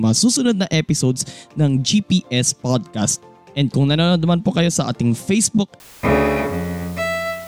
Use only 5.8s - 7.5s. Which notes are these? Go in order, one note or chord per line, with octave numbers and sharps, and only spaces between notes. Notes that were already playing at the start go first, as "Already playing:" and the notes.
D2 C#3
F2
E5